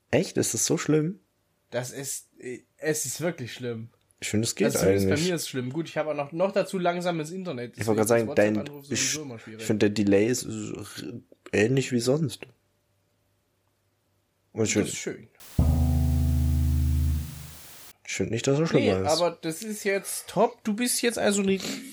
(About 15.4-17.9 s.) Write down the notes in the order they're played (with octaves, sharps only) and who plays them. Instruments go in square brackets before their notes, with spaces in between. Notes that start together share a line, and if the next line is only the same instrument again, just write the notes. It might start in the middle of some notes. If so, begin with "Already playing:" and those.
[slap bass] D#2 C3 B3